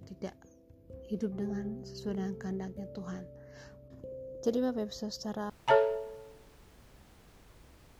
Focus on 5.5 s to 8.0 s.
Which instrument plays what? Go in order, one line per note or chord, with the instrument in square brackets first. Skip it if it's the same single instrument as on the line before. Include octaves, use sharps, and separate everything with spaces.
[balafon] A4 C#5 E5 A5 A#5